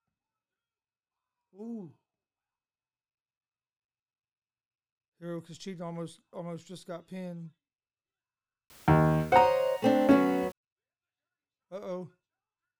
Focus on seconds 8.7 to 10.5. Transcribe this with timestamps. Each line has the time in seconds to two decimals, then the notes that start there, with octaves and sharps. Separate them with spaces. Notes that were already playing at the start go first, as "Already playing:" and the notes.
8.88 D#2
9.32 C5 C#5 D#5 F#5 A#5
9.82 A3 C4 D4
10.09 F#3 B3 C#4 F#4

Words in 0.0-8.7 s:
Ooh. Hiro Kushida almost almost just got pinned.